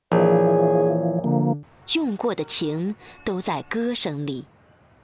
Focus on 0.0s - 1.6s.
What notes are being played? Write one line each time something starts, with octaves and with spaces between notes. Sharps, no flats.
A#1 E3 F3 G#4 C#5
D3 F3 A#3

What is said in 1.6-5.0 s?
用过的情都在歌声里。